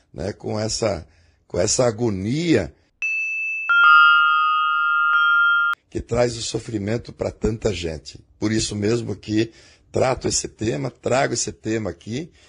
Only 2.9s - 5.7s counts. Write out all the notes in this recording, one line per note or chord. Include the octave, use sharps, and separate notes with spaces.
E7
F6
D#6
F6